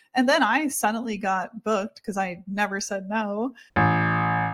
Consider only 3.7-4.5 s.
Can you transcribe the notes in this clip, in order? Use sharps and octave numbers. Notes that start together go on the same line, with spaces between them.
A1